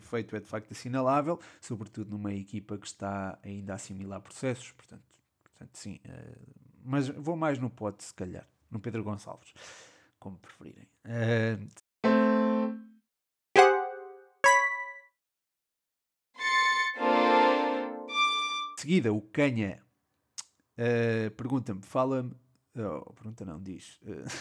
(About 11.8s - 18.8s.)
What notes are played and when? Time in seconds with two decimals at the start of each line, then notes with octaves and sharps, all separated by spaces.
12.04 A3 C4
13.56 G4 G#4 C5 F#5
14.44 C#5 B5 B6
16.38 C6 A6 C#7
16.98 A#3 C4 D4 F4 A4 C5
18.11 D6